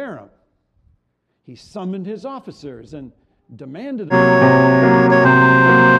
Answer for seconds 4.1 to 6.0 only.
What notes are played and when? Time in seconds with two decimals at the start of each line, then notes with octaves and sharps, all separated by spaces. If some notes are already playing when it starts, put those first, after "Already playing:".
Already playing: C3 F#3 A#3 C#5
4.41 C3
4.82 F#3 A#3
5.11 C#5
5.24 C3 C5
5.66 F#3 A#3